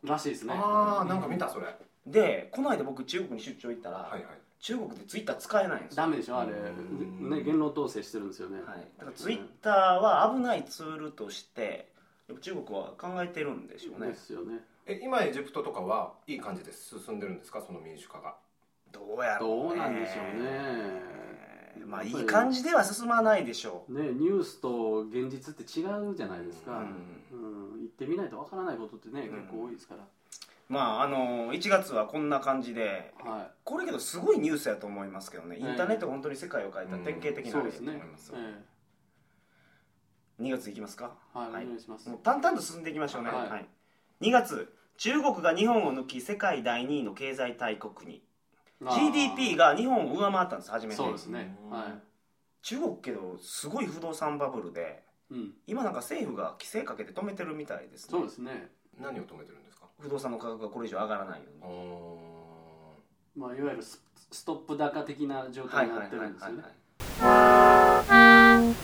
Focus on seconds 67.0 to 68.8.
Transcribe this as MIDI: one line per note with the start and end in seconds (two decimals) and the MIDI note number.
67.21 67.99 54
67.21 67.99 56
67.21 67.99 59
67.21 68.00 69
68.10 68.71 58
68.10 68.57 67
68.10 68.55 77